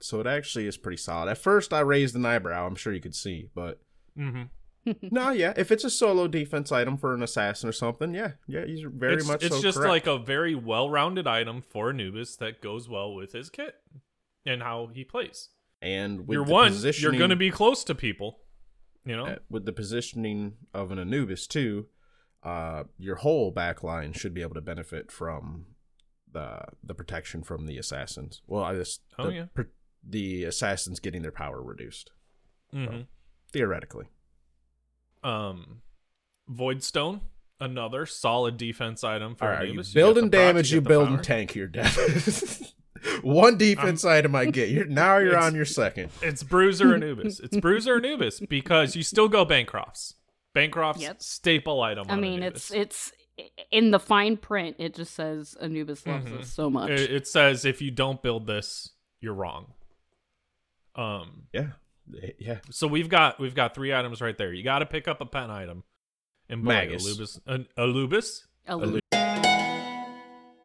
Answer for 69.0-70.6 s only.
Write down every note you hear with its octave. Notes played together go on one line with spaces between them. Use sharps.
G#3 F5
E3
F#5
B3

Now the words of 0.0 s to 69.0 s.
So it actually is pretty solid. At first, I raised an eyebrow. I'm sure you could see. But Mm-hmm. no, yeah. If it's a solo defense item for an assassin or something, yeah. Yeah, he's very it's, much it's so just correct. like a very well-rounded item for Anubis that goes well with his kit and how he plays. And with you're the one, you're going to be close to people. You know, uh, with the positioning of an Anubis too, uh, your whole back line should be able to benefit from the the protection from the assassins. Well, I just Oh, the, yeah. pr- the assassins getting their power reduced hmm theoretically. um, Void Stone, another solid defense item for All right, Anubis. building get the proc, damage, you the building tank, you're dead. One defense item I get. You're now you're on your second. It's Bruiser Anubis. It's Bruiser Anubis because you still go Bancrofts. Bancroft's Yep. staple item. I on mean, Anubis. it's it's in the fine print. It just says Anubis loves Mhm. us so much. It, it says if you don't build this, you're wrong. Um. Yeah, yeah. So we've got we've got three items right there. You got to pick up a pen item. And boy, Magus. Alubis, an, Alubis, Alubis.